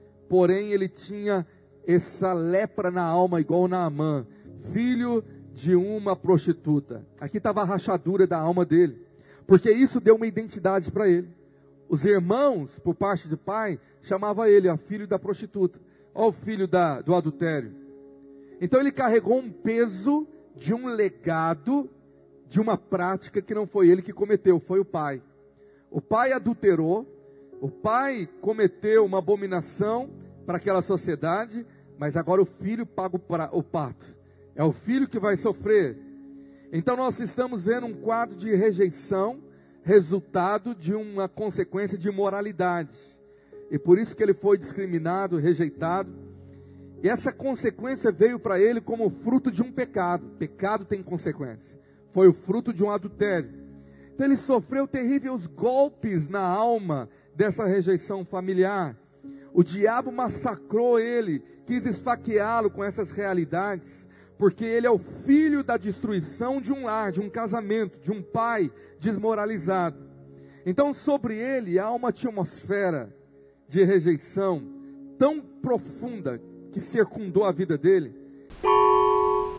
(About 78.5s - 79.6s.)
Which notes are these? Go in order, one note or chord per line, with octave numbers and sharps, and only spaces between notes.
F#4 G#4 A5 B5 C#6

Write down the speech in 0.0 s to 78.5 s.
porém ele tinha essa lepra na alma, igual Naamã, filho de uma prostituta. Aqui estava a rachadura da alma dele, porque isso deu uma identidade para ele. Os irmãos, por parte de pai, chamavam ele, ó, filho da prostituta, ó, o filho da, do adultério. Então ele carregou um peso de um legado, de uma prática que não foi ele que cometeu, foi o pai. O pai adulterou, o pai cometeu uma abominação para aquela sociedade, mas agora o filho paga o pato. É o filho que vai sofrer. Então nós estamos vendo um quadro de rejeição, resultado de uma consequência de imoralidade. E por isso que ele foi discriminado, rejeitado. E essa consequência veio para ele como fruto de um pecado. Pecado tem consequência. Foi o fruto de um adultério. Então ele sofreu terríveis golpes na alma dessa rejeição familiar. O diabo massacrou ele, quis esfaqueá-lo com essas realidades, porque ele é o filho da destruição de um lar, de um casamento, de um pai desmoralizado. Então, sobre ele há uma atmosfera de rejeição tão profunda que circundou a vida dele,